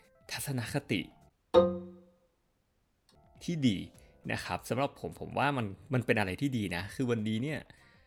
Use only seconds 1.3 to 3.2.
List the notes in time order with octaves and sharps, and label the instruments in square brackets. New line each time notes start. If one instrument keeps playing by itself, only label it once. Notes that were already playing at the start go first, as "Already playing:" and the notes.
[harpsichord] F#2 F3 D#6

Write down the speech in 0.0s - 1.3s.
ทัศนคติ